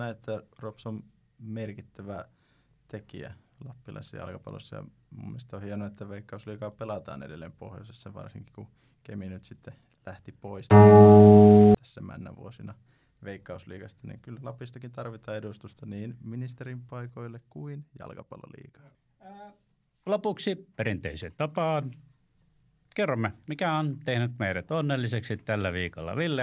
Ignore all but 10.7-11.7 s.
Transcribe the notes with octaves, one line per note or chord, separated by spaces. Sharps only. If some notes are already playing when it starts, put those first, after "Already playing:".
G#2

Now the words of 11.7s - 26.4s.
tässä männä vuosina Veikkausliigasta, niin kyllä Lapistakin tarvitaan edustusta niin ministerin paikoille kuin jalkapalloliigaan. Lopuksi perinteiseen tapaan kerromme, mikä on tehnyt meidät onnelliseksi tällä viikolla. Ville